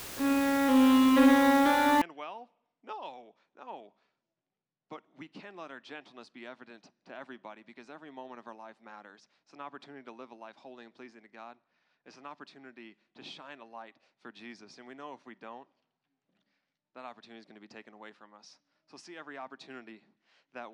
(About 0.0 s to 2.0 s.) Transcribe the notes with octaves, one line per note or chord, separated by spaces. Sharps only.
C#4
C4
C#4
D4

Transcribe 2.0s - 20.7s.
end well? No, no. But we can let our gentleness be evident to everybody because every moment of our life matters. It's an opportunity to live a life holy and pleasing to God. It's an opportunity to shine a light for Jesus. And we know if we don't, that opportunity is going to be taken away from us. So see every opportunity that